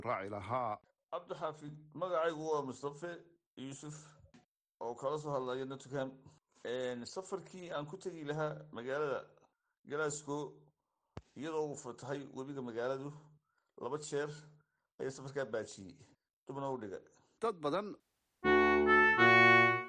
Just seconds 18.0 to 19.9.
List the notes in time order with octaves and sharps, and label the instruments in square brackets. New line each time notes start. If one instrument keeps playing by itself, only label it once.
[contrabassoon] D2 [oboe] F#4
[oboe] A4
[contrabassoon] A#2 [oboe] F#4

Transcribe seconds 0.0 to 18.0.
raaci lahaa. Cabdixaafid magacaygu waa mustafe yuusuf oo kala soo hadlaya nottingham. Safarkii aan ku tegi lahaa magaalada glasgow iyadoo uu fatahay webiga magaaladu laba jeer ayaa safarkaa baajiyey dubna u dhiga dad badan